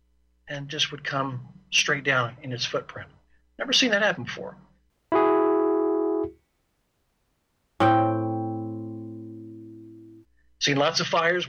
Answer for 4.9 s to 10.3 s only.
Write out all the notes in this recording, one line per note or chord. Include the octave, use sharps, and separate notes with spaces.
E4 F#4 G#4
A2 C4 G5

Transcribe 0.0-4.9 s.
and just would come straight down in its footprint. Never seen that happen before.